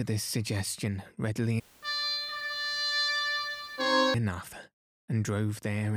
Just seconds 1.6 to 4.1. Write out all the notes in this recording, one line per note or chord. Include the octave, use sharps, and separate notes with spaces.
D5
D5
C4 D#4 C5 C#5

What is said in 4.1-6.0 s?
enough and drove there